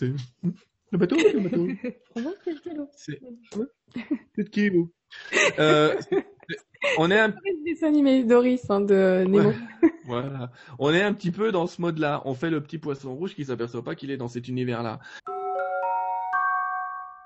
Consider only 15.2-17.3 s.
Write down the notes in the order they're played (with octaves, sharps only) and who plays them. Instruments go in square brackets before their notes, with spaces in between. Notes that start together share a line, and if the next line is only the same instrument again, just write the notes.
[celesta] G4 E6 [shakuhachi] F#5
[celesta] C#5 F6
A#5
C#6 D6 G6